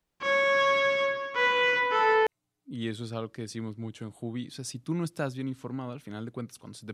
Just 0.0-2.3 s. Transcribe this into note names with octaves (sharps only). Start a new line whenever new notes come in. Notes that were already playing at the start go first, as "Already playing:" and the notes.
C#5
B4
A4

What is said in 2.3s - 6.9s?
Y eso es algo que decimos mucho en Jubi. O sea, si tú no estás bien informado, al final de cuentas, cuando se te